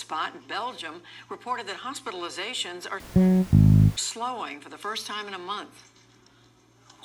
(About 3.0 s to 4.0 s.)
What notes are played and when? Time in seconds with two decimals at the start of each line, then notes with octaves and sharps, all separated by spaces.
3.16 F#3
3.53 G#1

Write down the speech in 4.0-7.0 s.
slowing for the first time in a month.